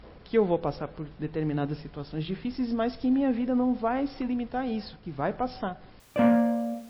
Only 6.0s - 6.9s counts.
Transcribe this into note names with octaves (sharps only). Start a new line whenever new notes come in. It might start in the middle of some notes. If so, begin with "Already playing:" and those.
A#3 C5 D5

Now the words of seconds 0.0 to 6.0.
que eu vou passar por determinadas situações difíceis, mas que minha vida não vai se limitar a isso, que vai passar.